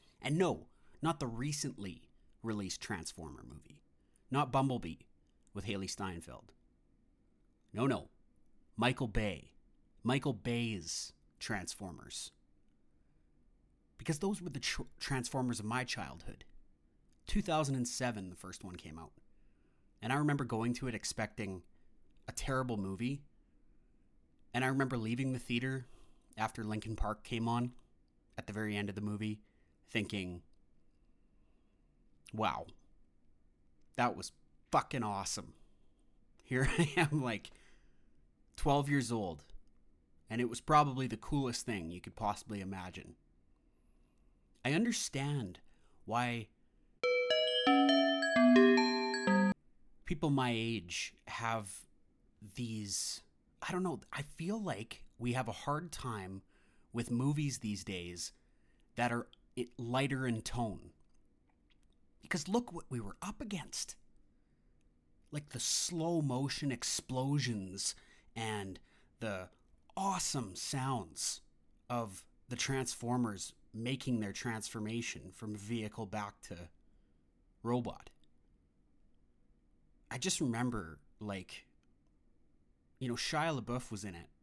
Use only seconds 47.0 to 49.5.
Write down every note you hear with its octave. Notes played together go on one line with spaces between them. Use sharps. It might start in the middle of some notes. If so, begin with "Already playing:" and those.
B4
D#5
G7
C#4
E5
G#6
B3
G4
A5
G#6
G3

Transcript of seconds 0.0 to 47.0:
And no, not the recently released Transformer movie, not Bumblebee with Hailee Steinfeld. No, no, Michael Bay. Michael Bay's Transformers. Because those were the tr- Transformers of my childhood. 2007, the first one came out. And I remember going to it expecting a terrible movie. And I remember leaving the theater after Linkin Park came on at the very end of the movie thinking, wow, that was fucking awesome. Here I am, like 12 years old, and it was probably the coolest thing you could possibly imagine. I understand why